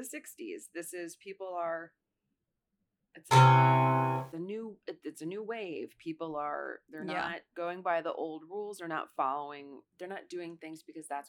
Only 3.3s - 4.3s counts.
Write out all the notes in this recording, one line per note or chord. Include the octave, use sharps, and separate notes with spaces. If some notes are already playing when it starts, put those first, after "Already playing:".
C3 E3 A#3 C#4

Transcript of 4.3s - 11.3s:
a new it's a new wave. People are they're Yeah. not going by the old rules, they're not following, they're not doing things because that's